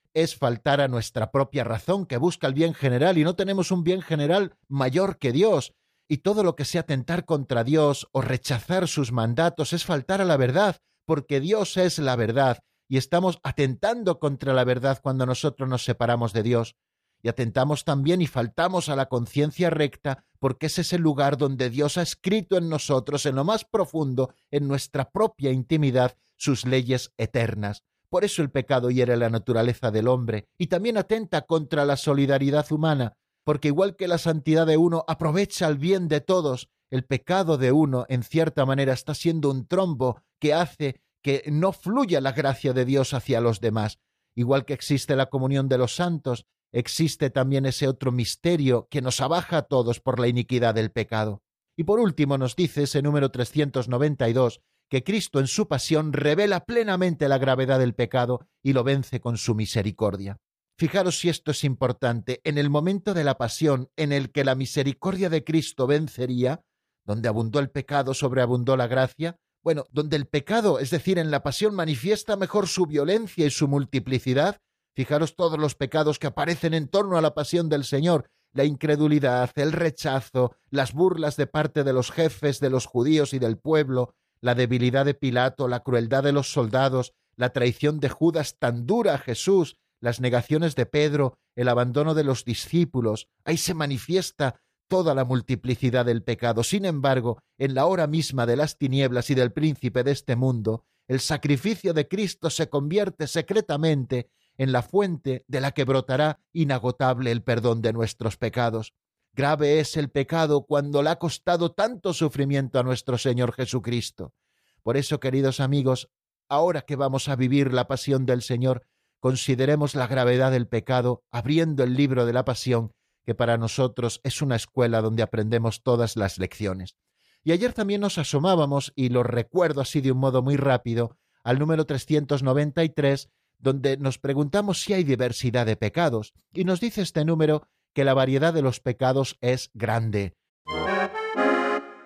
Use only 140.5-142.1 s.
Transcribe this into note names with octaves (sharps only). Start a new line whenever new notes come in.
E2 D#3 C6
G3 G#3 F#4 C#5 G5
A4
G#3 C4 C#4 F4 G#4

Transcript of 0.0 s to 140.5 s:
es faltar a nuestra propia razón que busca el bien general y no tenemos un bien general mayor que Dios. Y todo lo que sea atentar contra Dios o rechazar sus mandatos es faltar a la verdad, porque Dios es la verdad y estamos atentando contra la verdad cuando nosotros nos separamos de Dios. Y atentamos también y faltamos a la conciencia recta, porque ese es el lugar donde Dios ha escrito en nosotros, en lo más profundo, en nuestra propia intimidad, sus leyes eternas. Por eso el pecado hiere la naturaleza del hombre y también atenta contra la solidaridad humana, porque igual que la santidad de uno aprovecha el bien de todos, el pecado de uno, en cierta manera, está siendo un trombo que hace que no fluya la gracia de Dios hacia los demás. Igual que existe la comunión de los santos, existe también ese otro misterio que nos abaja a todos por la iniquidad del pecado. Y por último nos dice ese número 392 que Cristo en su pasión revela plenamente la gravedad del pecado y lo vence con su misericordia. Fijaros si esto es importante, en el momento de la pasión en el que la misericordia de Cristo vencería, donde abundó el pecado, sobreabundó la gracia, bueno, donde el pecado, es decir, en la pasión manifiesta mejor su violencia y su multiplicidad, fijaros todos los pecados que aparecen en torno a la pasión del Señor, la incredulidad, el rechazo, las burlas de parte de los jefes de los judíos y del pueblo, la debilidad de Pilato, la crueldad de los soldados, la traición de Judas tan dura a Jesús, las negaciones de Pedro, el abandono de los discípulos, ahí se manifiesta toda la multiplicidad del pecado. Sin embargo, en la hora misma de las tinieblas y del príncipe de este mundo, el sacrificio de Cristo se convierte secretamente en la fuente de la que brotará inagotable el perdón de nuestros pecados. Grave es el pecado cuando le ha costado tanto sufrimiento a nuestro Señor Jesucristo. Por eso, queridos amigos, ahora que vamos a vivir la pasión del Señor, consideremos la gravedad del pecado abriendo el libro de la pasión, que para nosotros es una escuela donde aprendemos todas las lecciones. Y ayer también nos asomábamos, y lo recuerdo así de un modo muy rápido, al número 393, donde nos preguntamos si hay diversidad de pecados, y nos dice este número que la variedad de los pecados es grande.